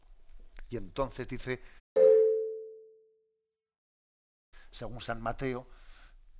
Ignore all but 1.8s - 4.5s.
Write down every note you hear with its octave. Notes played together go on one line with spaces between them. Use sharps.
A4 C5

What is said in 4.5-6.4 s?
según San Mateo,